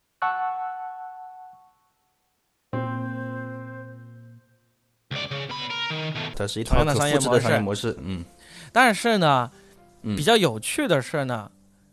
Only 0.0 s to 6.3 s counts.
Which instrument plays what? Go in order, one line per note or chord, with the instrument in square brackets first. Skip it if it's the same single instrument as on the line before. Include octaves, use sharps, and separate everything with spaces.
[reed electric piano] F#5 A5 C#6 E6 F#6
[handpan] A#2 [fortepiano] C4 [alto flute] C5
[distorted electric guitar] C#2 D5
C#3
B2 B5
A#4
D#3
B2 A3